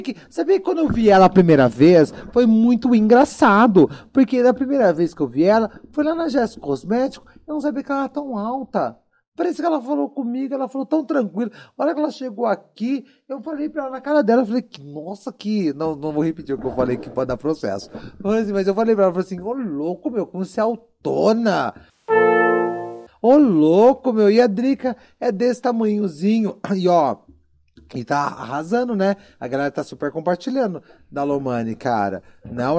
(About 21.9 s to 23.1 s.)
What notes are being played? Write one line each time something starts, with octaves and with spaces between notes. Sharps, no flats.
A#2 F3 A4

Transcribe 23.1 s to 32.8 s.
Ô louco, meu. E a Drica é desse tamanhozinho. E ó. E tá arrasando, né? A galera tá super compartilhando da Lomani, cara. Não,